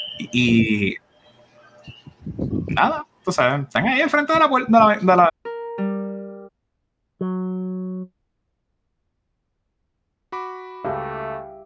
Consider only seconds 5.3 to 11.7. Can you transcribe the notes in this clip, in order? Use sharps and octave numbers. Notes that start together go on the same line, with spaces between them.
A#4
G3
F#3
F#4 B5 D6
C#2 A3 G4 E5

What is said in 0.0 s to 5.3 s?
Y nada, tú sabes, están ahí enfrente de la puerta de la, de